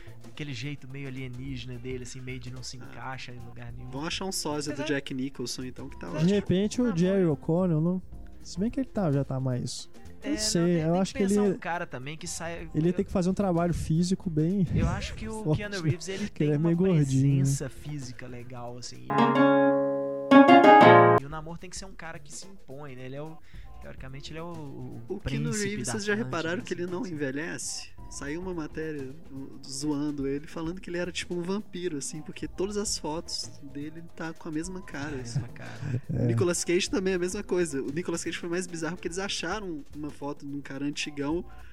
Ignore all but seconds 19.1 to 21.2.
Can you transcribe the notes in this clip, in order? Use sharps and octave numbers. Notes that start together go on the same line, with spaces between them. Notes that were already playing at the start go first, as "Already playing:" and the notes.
Already playing: C#3 G#3
A#3
C#4
C#4
C#4 F4
D#4 G#4
A#2 F3 G#3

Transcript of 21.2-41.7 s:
E o Namor tem que ser um cara que se impõe, né? Ele é o. Teoricamente, ele é o. O, O Keanu Reeves, vocês já repararam que ele não assim. envelhece? Saiu uma matéria zoando ele, falando que ele era tipo um vampiro, assim, porque todas as fotos dele ele tá com a mesma cara. assim. Mesma cara. É. O Nicolas Cage também é a mesma coisa. O Nicolas Cage foi mais bizarro porque eles acharam uma foto de um cara antigão.